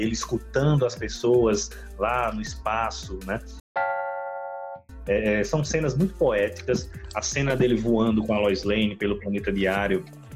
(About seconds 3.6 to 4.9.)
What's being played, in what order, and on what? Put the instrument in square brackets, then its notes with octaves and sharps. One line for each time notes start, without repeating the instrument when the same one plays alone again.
[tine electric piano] C#5 F5 G5 A5 F6 B6